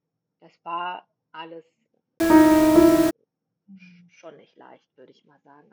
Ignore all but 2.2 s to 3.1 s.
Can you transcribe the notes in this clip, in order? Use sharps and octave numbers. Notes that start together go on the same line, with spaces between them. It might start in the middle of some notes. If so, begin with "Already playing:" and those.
Already playing: E4
D#4
E4